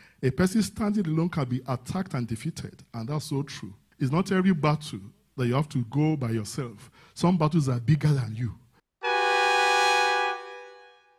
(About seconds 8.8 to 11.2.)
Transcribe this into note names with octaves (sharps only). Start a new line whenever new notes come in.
F#4 G4 B4 G#5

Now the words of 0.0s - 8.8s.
A person standing alone can be attacked and defeated, and that's so true. It's not every battle that you have to go by yourself. Some battles are bigger than you.